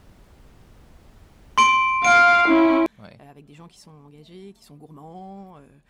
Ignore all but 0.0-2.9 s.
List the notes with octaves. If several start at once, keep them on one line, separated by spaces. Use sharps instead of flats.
C6 D7
F5 D7
C#4 E4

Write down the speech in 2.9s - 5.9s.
ouais. avec des gens qui sont engagés, qui sont gourmands,